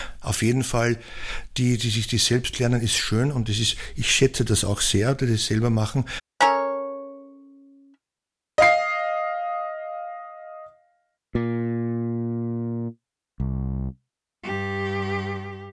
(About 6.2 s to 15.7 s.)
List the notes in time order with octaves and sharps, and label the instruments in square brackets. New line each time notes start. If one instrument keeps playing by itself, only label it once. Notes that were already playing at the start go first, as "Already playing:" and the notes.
[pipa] C#4 A4 A#4 C#5
[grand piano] D#5 F5 C7
[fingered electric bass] A#2
C2
[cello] G2 G4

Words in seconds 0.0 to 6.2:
Auf jeden Fall, die, die sich das selbst lernen, ist schön und das ist, ich schätze das auch sehr, die das selber machen.